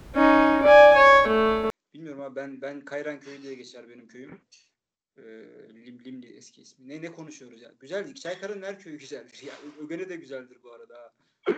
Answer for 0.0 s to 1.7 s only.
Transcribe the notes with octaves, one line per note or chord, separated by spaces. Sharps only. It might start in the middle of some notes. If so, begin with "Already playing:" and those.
C#4 D#4
D5 G#5
C#5
A3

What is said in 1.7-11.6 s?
Bilmiyorum abi ben ben Kayran köyü diye geçer benim köyüm. Ee, Lim, Limli eski ismi. Ne ne konuşuyoruz ya? Güzel. Çaykar'ın her köyü güzeldir. Ya Ögene de güzeldir bu arada.